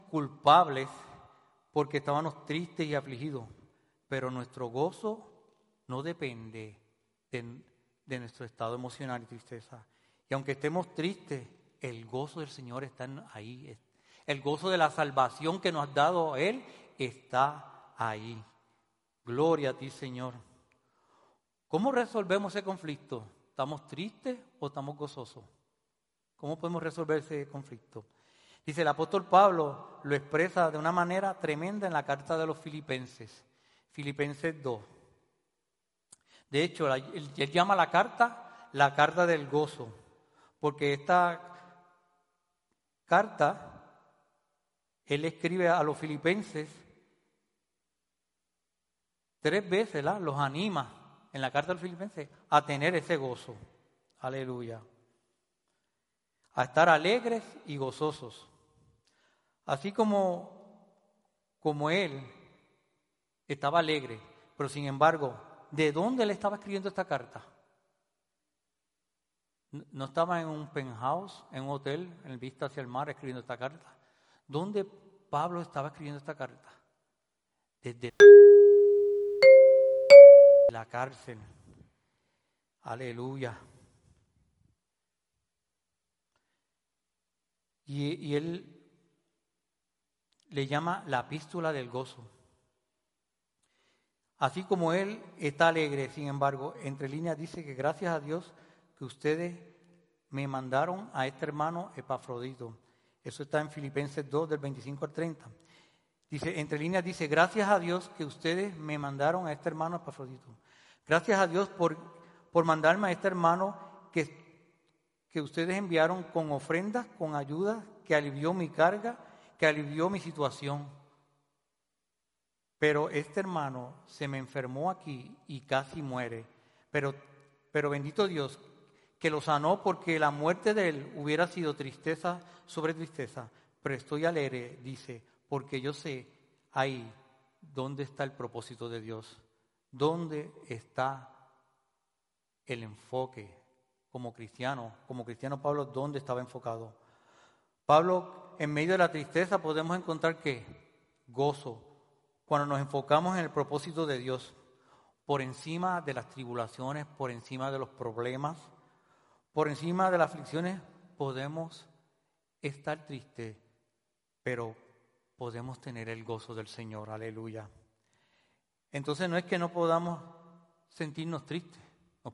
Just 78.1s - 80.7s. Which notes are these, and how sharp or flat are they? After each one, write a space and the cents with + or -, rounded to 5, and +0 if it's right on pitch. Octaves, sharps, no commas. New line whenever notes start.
G#4 -30
C5 +25
C#5 +30